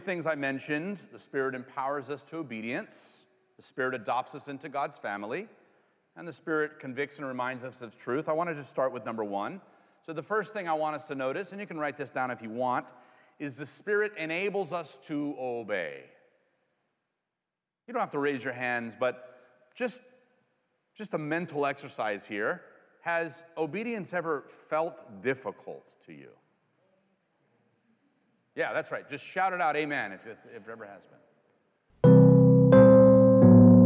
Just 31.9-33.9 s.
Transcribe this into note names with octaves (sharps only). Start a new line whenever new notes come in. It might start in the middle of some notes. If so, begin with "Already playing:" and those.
C3 E3 G3 C4 B4
A#2 G3 C4 C5
A2 F#3 B3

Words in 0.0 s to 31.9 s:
things I mentioned, the Spirit empowers us to obedience, the Spirit adopts us into God's family, and the Spirit convicts and reminds us of truth. I want to just start with number one. So, the first thing I want us to notice, and you can write this down if you want, is the Spirit enables us to obey. You don't have to raise your hands, but just, just a mental exercise here. Has obedience ever felt difficult to you? Yeah, that's right. Just shout it out, amen, if, if, if it ever has been.